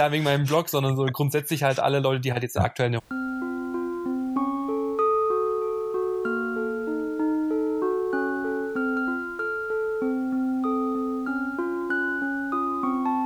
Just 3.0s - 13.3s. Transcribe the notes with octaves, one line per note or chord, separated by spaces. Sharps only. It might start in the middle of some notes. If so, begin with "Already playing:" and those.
C4 F6
F4
F4
C4
C#4 C#6
A4
A4 D#6
F#4
A4
F#4
A#3 F6
A4
D#4
D#4
A4
F#4
C#4 F#6
A4
C4 F6
F6
F4
A4 F6
A4
C4
C4
A4 D#6
C4
C#4 F6
F4
C#4 F#6
C#4
F4 D#6
C4 C#6
A5